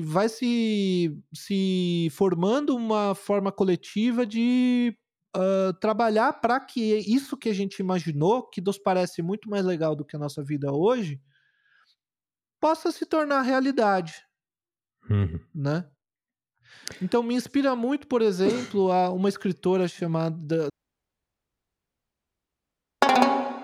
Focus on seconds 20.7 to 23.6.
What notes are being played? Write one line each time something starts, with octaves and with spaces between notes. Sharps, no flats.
C#4
C4
B3
C#4